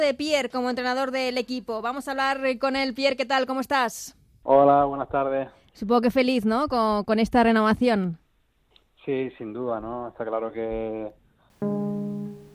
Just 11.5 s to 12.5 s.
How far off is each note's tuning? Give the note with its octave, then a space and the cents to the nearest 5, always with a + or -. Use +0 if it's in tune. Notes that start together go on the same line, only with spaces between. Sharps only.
D3 +0 G#3 -30